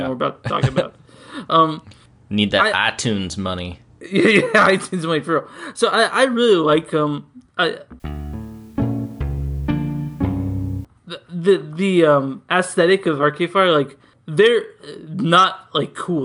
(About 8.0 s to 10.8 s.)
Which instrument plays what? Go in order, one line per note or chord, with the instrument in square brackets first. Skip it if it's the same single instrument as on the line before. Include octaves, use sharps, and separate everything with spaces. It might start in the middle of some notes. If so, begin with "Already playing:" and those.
[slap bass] D2
A2
A#2 A3 C#4
C#2
D3 F3 A#3 D4
C2 G2 F#3 C#4